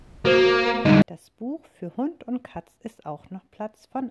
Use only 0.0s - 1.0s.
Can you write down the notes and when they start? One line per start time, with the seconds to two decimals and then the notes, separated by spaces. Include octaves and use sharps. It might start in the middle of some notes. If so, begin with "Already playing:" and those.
0.25 A#3 F#4 C5
0.85 D3 G3 G#3 D#4